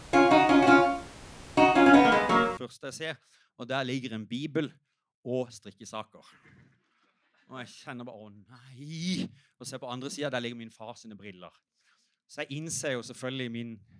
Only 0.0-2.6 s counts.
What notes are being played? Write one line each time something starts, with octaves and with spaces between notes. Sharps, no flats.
C#4 F4
D#4 F#4
C#4 F4
F#4
C#4 F4
D#4 F#4
C#4 F4
C#4
B3 D#4
A#3
G#3 B3
F#3 A#3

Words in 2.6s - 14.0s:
første jeg ser, og der ligger en bibel og strikkesaker. Og jeg kjenner bare Å, nei! Og ser på andre sida, der ligger min far sine briller. Så jeg innser jo selvfølgelig min